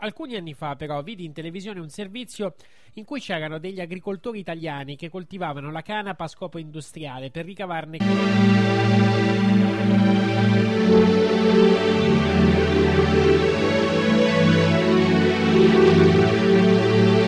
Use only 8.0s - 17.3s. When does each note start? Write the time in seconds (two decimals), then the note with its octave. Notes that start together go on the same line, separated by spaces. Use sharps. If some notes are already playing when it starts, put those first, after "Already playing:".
Already playing: A2 G3 G4
9.17 A2 G3
9.85 G4
10.54 G2 F#3 A3 A4
11.21 G4
11.90 E2 D3 F#3 A3
12.59 G4
12.93 A4
13.26 G2 E3 A3 C#5
13.94 B4
14.63 F#2 E3 A3 F#4
15.31 G4
16.00 A2 F#3 A3
16.68 A4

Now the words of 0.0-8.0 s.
Alcuni anni fa, però, vidi in televisione un servizio in cui c'erano degli agricoltori italiani che coltivavano la canapa a scopo industriale per ricavarne